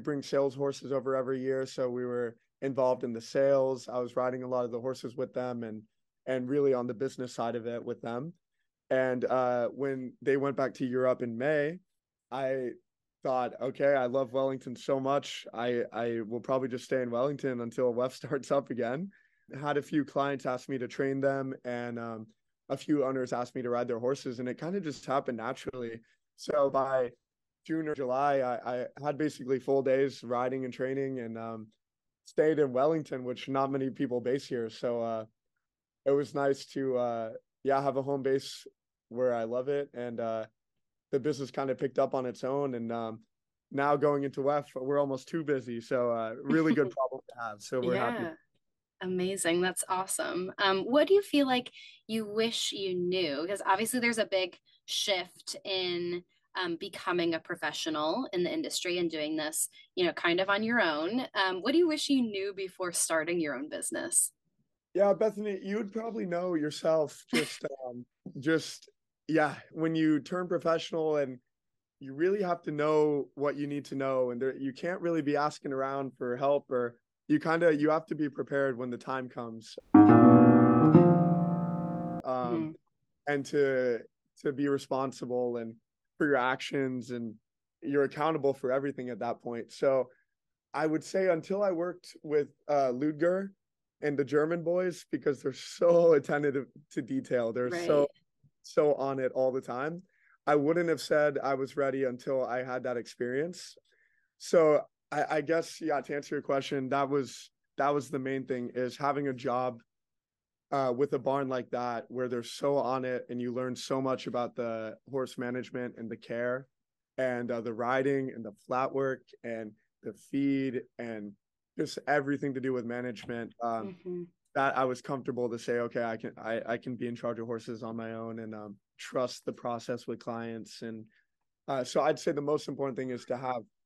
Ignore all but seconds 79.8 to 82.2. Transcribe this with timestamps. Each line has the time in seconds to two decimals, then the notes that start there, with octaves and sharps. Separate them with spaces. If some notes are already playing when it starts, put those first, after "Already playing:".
79.94 G#2
80.09 A#2
80.22 B2
80.80 D#3
80.94 F3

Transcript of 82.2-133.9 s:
um, mm-hmm. and to to be responsible and for your actions, and you're accountable for everything at that point. So, I would say until I worked with uh, Ludger and the German boys, because they're so attentive to detail, they're right. so so on it all the time I wouldn't have said I was ready until I had that experience. So I, I guess yeah, to answer your question, that was that was the main thing is having a job uh, with a barn like that where they're so on it and you learn so much about the horse management and the care and uh, the riding and the flat work and the feed and just everything to do with management um, mm-hmm. that i was comfortable to say okay i can I, I can be in charge of horses on my own and um, trust the process with clients. And uh, so I'd say the most important thing is to have